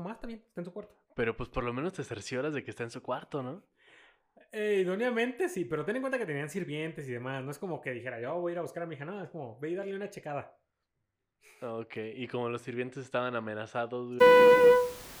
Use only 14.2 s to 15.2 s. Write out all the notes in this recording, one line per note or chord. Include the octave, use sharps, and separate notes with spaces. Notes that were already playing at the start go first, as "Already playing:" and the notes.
Already playing: B4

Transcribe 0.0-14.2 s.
como, ah, está bien, está en su cuarto. Pero pues por lo menos te cercioras de que está en su cuarto, ¿no? Eh, idóneamente sí, pero ten en cuenta que tenían sirvientes y demás. No es como que dijera, yo voy a ir a buscar a mi hija. No, es como, ve y darle una checada. Ok, y como los sirvientes estaban amenazados, güey.